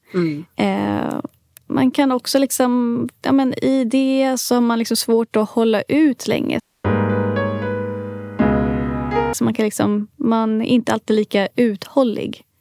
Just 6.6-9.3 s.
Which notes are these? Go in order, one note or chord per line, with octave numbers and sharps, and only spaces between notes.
G#2 G3 A#3 B4
B4
C#5
B4
C#2 B2 G#3
G#4
A#4